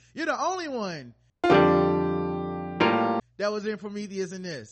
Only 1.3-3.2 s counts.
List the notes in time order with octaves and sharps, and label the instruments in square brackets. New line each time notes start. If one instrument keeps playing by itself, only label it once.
[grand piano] F4
[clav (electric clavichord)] F2 D3 G3 D4 [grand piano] G4
[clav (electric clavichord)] A2 G3 A#3 F4 A#4 [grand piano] G4